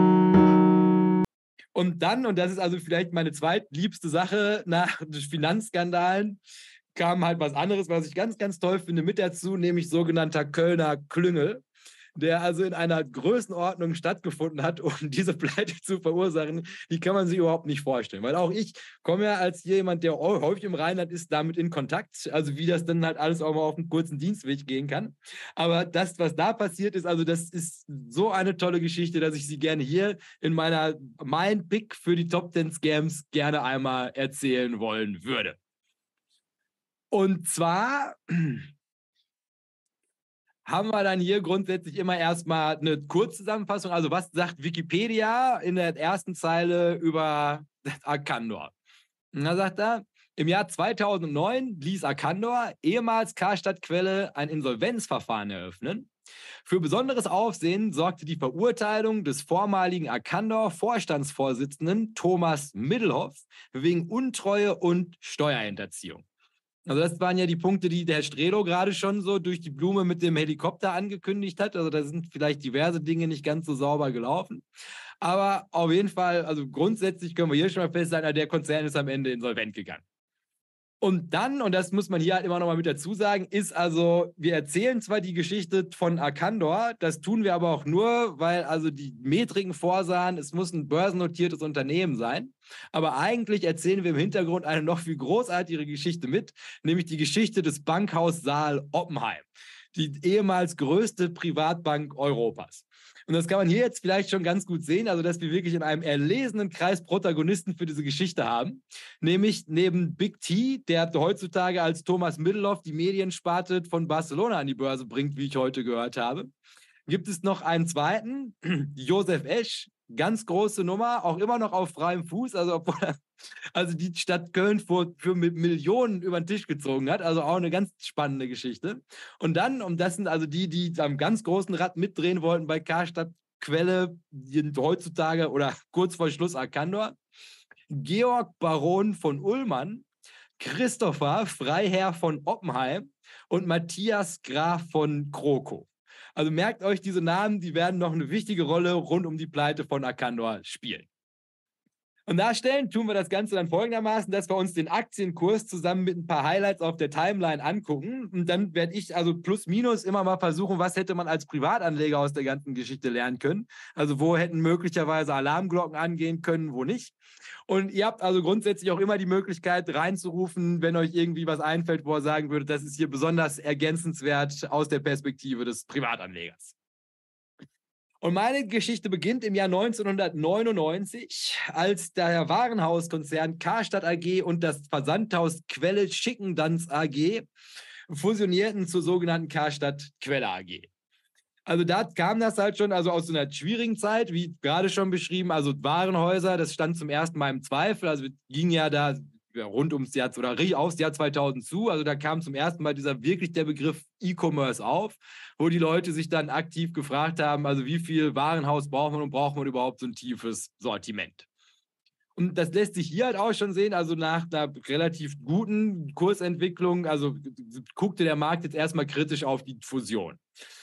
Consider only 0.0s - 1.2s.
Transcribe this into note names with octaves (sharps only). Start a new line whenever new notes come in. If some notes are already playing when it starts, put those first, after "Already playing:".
Already playing: D#3 F#3
D#3 F#3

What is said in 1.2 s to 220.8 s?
Und dann, und das ist also vielleicht meine zweitliebste Sache nach Finanzskandalen, kam halt was anderes, was ich ganz, ganz toll finde, mit dazu, nämlich sogenannter Kölner Klüngel der also in einer Größenordnung stattgefunden hat, um diese Pleite zu verursachen, die kann man sich überhaupt nicht vorstellen. Weil auch ich komme ja als jemand, der häufig im Rheinland ist, damit in Kontakt. Also wie das dann halt alles auch mal auf einen kurzen Dienstweg gehen kann. Aber das, was da passiert ist, also das ist so eine tolle Geschichte, dass ich sie gerne hier in meiner Mein Pick für die Top 10 Scams gerne einmal erzählen wollen würde. Und zwar haben wir dann hier grundsätzlich immer erstmal eine Kurzzusammenfassung. Also was sagt Wikipedia in der ersten Zeile über Arkandor? Und da sagt er, im Jahr 2009 ließ Arkandor, ehemals Karstadt-Quelle, ein Insolvenzverfahren eröffnen. Für besonderes Aufsehen sorgte die Verurteilung des vormaligen Arkandor-Vorstandsvorsitzenden Thomas Middelhoff wegen Untreue und Steuerhinterziehung. Also das waren ja die Punkte, die der Strelo gerade schon so durch die Blume mit dem Helikopter angekündigt hat. Also da sind vielleicht diverse Dinge nicht ganz so sauber gelaufen. Aber auf jeden Fall, also grundsätzlich können wir hier schon mal festhalten, der Konzern ist am Ende insolvent gegangen. Und dann, und das muss man hier halt immer noch mal mit dazu sagen, ist also, wir erzählen zwar die Geschichte von Arcandor, das tun wir aber auch nur, weil also die Metriken vorsahen, es muss ein börsennotiertes Unternehmen sein. Aber eigentlich erzählen wir im Hintergrund eine noch viel großartigere Geschichte mit, nämlich die Geschichte des Bankhaus Saal Oppenheim, die ehemals größte Privatbank Europas. Und das kann man hier jetzt vielleicht schon ganz gut sehen, also dass wir wirklich in einem erlesenen Kreis Protagonisten für diese Geschichte haben. Nämlich neben Big T, der heutzutage als Thomas Middelhoff die Mediensparte von Barcelona an die Börse bringt, wie ich heute gehört habe. Gibt es noch einen zweiten, Josef Esch, ganz große Nummer, auch immer noch auf freiem Fuß, also obwohl also die Stadt Köln für, für Millionen über den Tisch gezogen hat. Also auch eine ganz spannende Geschichte. Und dann, und das sind also die, die am ganz großen Rad mitdrehen wollten bei Karstadt Quelle, heutzutage oder kurz vor Schluss Arkandor, Georg Baron von Ullmann, Christopher Freiherr von Oppenheim und Matthias Graf von Kroko. Also merkt euch diese Namen, die werden noch eine wichtige Rolle rund um die Pleite von Arkandor spielen. Und darstellen tun wir das Ganze dann folgendermaßen, dass wir uns den Aktienkurs zusammen mit ein paar Highlights auf der Timeline angucken. Und dann werde ich also plus minus immer mal versuchen, was hätte man als Privatanleger aus der ganzen Geschichte lernen können. Also wo hätten möglicherweise Alarmglocken angehen können, wo nicht. Und ihr habt also grundsätzlich auch immer die Möglichkeit reinzurufen, wenn euch irgendwie was einfällt, wo ihr sagen würdet, das ist hier besonders ergänzenswert aus der Perspektive des Privatanlegers. Und meine Geschichte beginnt im Jahr 1999, als der Warenhauskonzern Karstadt AG und das Versandhaus Quelle Schickendanz AG fusionierten zur sogenannten Karstadt Quelle AG. Also da kam das halt schon, also aus so einer schwierigen Zeit, wie gerade schon beschrieben, also Warenhäuser, das stand zum ersten Mal im Zweifel, also ging ja da rund ums Jahr oder aufs Jahr 2000 zu. Also da kam zum ersten Mal dieser wirklich der Begriff E-Commerce auf, wo die Leute sich dann aktiv gefragt haben, also wie viel Warenhaus braucht man und braucht man überhaupt so ein tiefes Sortiment? Und das lässt sich hier halt auch schon sehen, also nach einer relativ guten Kursentwicklung, also guckte der Markt jetzt erstmal kritisch auf die Fusion.